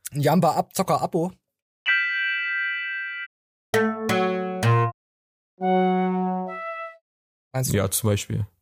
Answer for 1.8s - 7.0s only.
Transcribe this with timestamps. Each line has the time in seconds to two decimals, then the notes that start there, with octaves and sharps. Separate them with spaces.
1.86 F6 G6 B6 D7 E7 F#7
3.74 A3
4.09 F#3
4.63 A#2
5.61 F#3 F#5
6.46 E5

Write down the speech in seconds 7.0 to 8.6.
Meinst du? Ja, zum Beispiel.